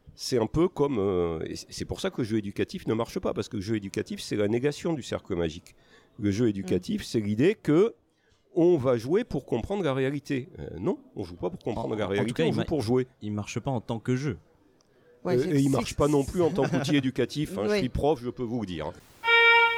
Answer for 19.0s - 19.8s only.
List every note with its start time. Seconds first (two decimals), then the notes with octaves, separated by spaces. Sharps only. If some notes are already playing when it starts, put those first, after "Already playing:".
19.25 A#4